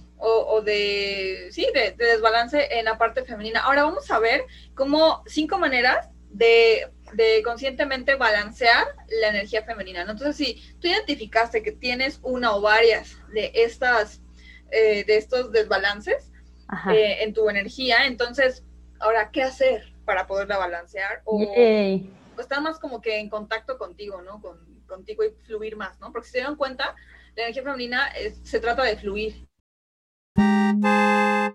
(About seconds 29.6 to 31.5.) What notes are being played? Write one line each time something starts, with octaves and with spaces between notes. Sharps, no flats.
G#3 G4 A#5
G#4 C5 A5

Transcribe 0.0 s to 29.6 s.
o, o de, sí, de, de desbalance en la parte femenina. Ahora vamos a ver cómo cinco maneras de, de conscientemente balancear la energía femenina. ¿no? Entonces, si tú identificaste que tienes una o varias de estas, eh, de estos desbalances, eh, en tu energía. Entonces, ahora, ¿qué hacer para poderla balancear? O, o estar más como que en contacto contigo, ¿no? Con, contigo y fluir más, ¿no? Porque si se dan cuenta, la energía femenina es- se trata de fluir.